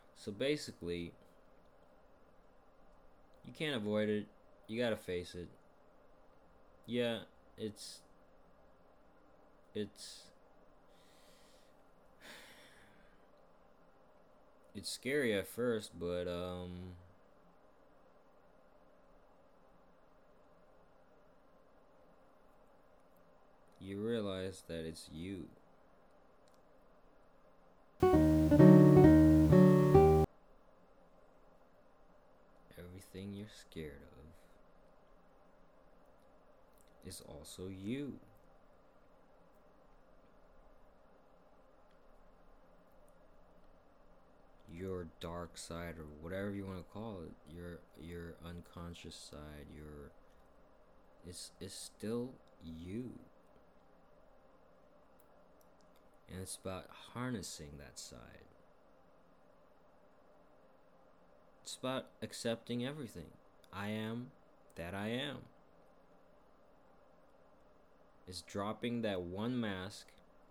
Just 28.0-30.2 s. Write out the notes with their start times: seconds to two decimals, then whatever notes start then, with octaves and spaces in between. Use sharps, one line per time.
28.03 F#4
28.13 D#2 D#4
28.51 D4
28.59 D3 F#3 D#4
28.97 F#4
29.04 D#2 D#4
29.50 D3 F#3
29.94 D#2 G4